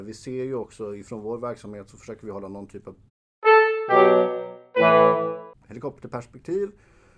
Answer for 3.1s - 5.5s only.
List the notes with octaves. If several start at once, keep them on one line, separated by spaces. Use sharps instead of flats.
A4
B2 F#3 G4
A2 E3 B4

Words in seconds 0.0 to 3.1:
Vi ser ju också ifrån vår verksamhet så försöker vi hålla någon typ av